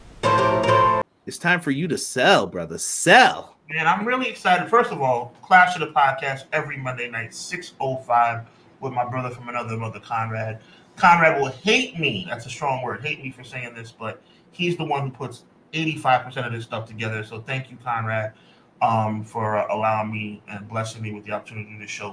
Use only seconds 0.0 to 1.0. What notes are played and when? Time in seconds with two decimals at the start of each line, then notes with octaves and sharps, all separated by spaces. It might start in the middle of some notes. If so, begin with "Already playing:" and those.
0.23 A2 F3 A3 A4 C5
0.38 G4 A#4
0.63 A#4
0.67 A2 F3 A3 A4 C5